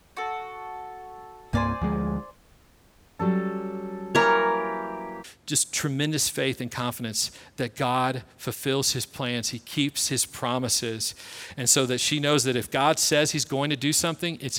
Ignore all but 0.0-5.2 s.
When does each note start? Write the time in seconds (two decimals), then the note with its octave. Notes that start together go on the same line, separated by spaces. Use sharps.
0.17 F#4 A4
1.53 C2 G2 A#3 C5 D5 G#5
1.81 D2 F3 G#3
3.19 F#3 G3 C#4 A4
4.15 E3 A#3 G4 A#4 C#5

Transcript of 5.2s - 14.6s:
just tremendous faith and confidence that God fulfills his plans, he keeps his promises. And so that she knows that if God says he's going to do something, it's